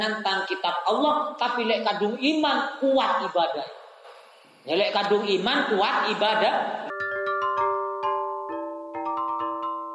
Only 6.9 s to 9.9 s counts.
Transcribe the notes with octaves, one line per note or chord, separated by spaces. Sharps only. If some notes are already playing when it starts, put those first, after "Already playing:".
Already playing: G4 D5 D6 F6 A6
F6 A6
G4 D5
D6 F6
C6 E6
G4 D5 A#5 D6
G4 D5 A5 C6
E4 A#4 D5
E4 A#4 D5 G5 A#5
A#5 D6
C6 E6
A#5 D6
E4 A#4 D5 C6 E6
C6 E6